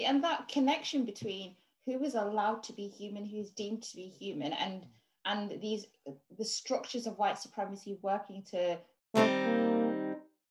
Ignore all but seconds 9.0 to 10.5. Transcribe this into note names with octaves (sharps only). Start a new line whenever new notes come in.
D#3 G3 A3 C4 D#4
A#3